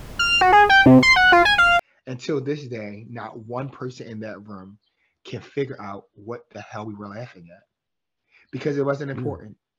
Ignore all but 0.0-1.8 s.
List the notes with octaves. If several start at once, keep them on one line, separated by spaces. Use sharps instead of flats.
F6
F#4
G#4
G5
C3
C6
F#5
F4
G#5
F5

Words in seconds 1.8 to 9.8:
until this day not one person in that room can figure out what the hell we were laughing at because it wasn't mm. important.